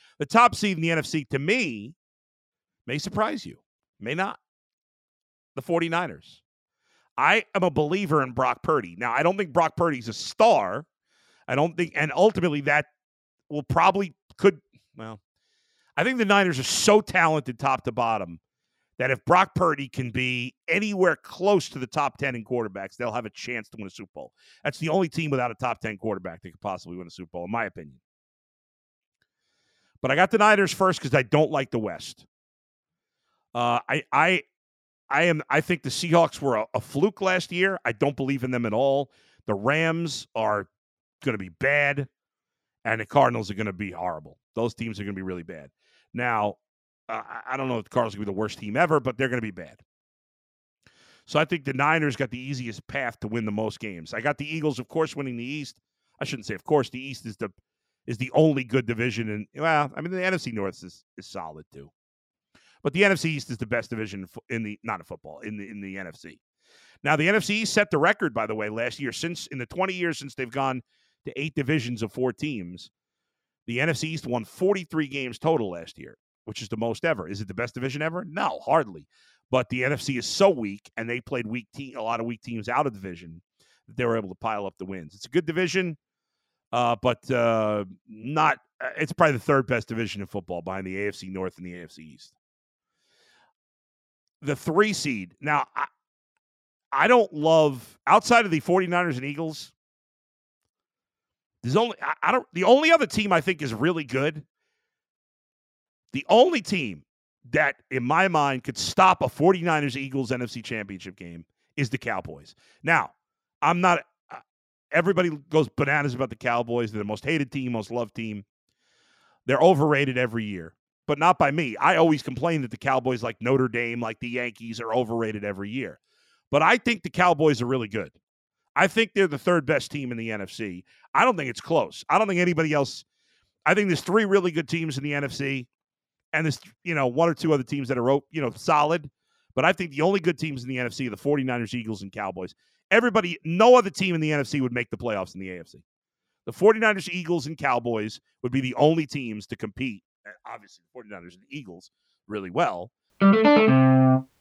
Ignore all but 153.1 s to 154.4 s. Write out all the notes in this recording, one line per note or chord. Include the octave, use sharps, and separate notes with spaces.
G3
A3
D4
A3
C3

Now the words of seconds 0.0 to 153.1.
The top seed in the NFC, to me, may surprise you, may not. The 49ers. I am a believer in Brock Purdy. Now, I don't think Brock Purdy's a star. I don't think, and ultimately that will probably could, well, I think the Niners are so talented top to bottom that if Brock Purdy can be anywhere close to the top 10 in quarterbacks, they'll have a chance to win a Super Bowl. That's the only team without a top 10 quarterback that could possibly win a Super Bowl, in my opinion. But I got the Niners first because I don't like the West. Uh, I, I, I am. I think the Seahawks were a, a fluke last year. I don't believe in them at all. The Rams are going to be bad, and the Cardinals are going to be horrible. Those teams are going to be really bad. Now, I don't know if the Cardinals going to be the worst team ever, but they're going to be bad. So I think the Niners got the easiest path to win the most games. I got the Eagles, of course, winning the East. I shouldn't say, of course, the East is the is the only good division, and well, I mean the NFC North is is solid too, but the NFC East is the best division in the not in football in the in the NFC. Now the NFC East set the record, by the way, last year since in the twenty years since they've gone to eight divisions of four teams. The NFC East won 43 games total last year which is the most ever. Is it the best division ever? No, hardly. But the NFC is so weak, and they played weak team, a lot of weak teams out of division that they were able to pile up the wins. It's a good division, uh, but uh, not. Uh, it's probably the third best division in football behind the AFC North and the AFC East. The three seed. Now, I, I don't love outside of the 49ers and Eagles. There's only I, I don't the only other team I think is really good. The only team that in my mind could stop a 49ers Eagles NFC championship game is the Cowboys. Now, I'm not uh, everybody goes bananas about the Cowboys. They're the most hated team, most loved team. They're overrated every year, but not by me. I always complain that the Cowboys, like Notre Dame, like the Yankees, are overrated every year. But I think the Cowboys are really good. I think they're the third best team in the NFC. I don't think it's close. I don't think anybody else. I think there's three really good teams in the NFC, and there's you know one or two other teams that are you know solid. But I think the only good teams in the NFC are the 49ers, Eagles, and Cowboys. Everybody, no other team in the NFC would make the playoffs in the AFC. The 49ers, Eagles, and Cowboys would be the only teams to compete. Obviously, the 49ers and the Eagles really well,